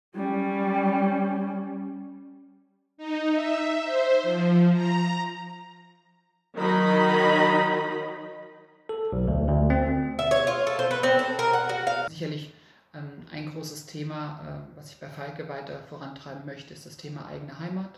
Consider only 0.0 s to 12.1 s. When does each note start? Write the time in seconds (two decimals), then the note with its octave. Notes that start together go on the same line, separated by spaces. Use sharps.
0.16 G3 C#4
2.97 D#4
3.34 E5
3.83 C5
4.23 F3
4.74 A#5
6.57 D#3 F#3 D#4 D#5 B5
8.89 A4
9.12 B1
9.28 D2
9.48 D2
9.70 C4
10.19 E5
10.31 C#5
10.47 F4
10.67 A4
10.79 C5
10.91 B4
11.03 C4
11.19 A4
11.39 A#4
11.53 F#5
11.69 F#4
11.87 F5